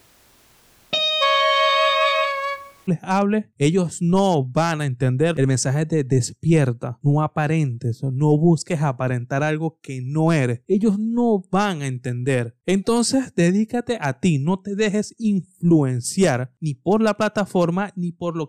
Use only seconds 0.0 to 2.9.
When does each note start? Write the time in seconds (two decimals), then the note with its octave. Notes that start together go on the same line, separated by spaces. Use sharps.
0.94 D#5
1.20 C#5